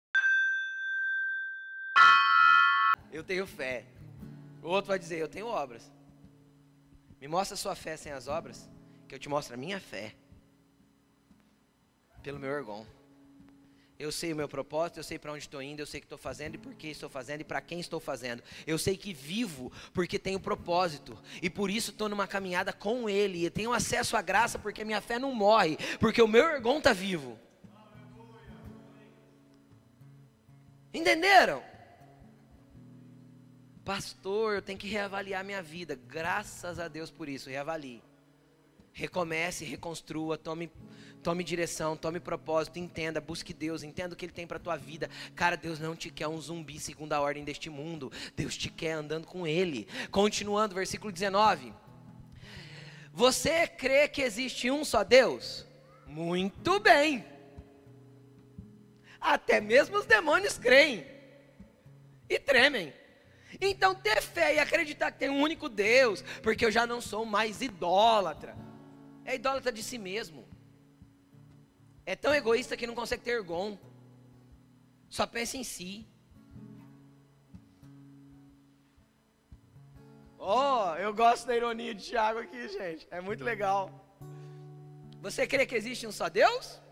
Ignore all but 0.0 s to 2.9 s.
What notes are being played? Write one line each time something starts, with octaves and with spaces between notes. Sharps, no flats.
G6
C#6 E6 F6 A6 B6 G7